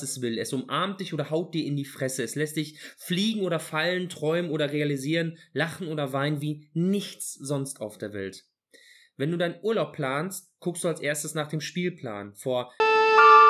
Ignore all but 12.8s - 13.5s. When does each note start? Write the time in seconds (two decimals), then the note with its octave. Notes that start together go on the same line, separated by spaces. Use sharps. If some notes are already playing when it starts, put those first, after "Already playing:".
Already playing: A4
13.18 D6 F6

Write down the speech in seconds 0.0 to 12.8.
es will. Es umarmt dich oder haut dir in die Fresse. Es lässt dich fliegen oder fallen, träumen oder realisieren, lachen oder weinen wie nichts sonst auf der Welt. Wenn du deinen Urlaub planst, guckst du als erstes nach dem Spielplan. Vor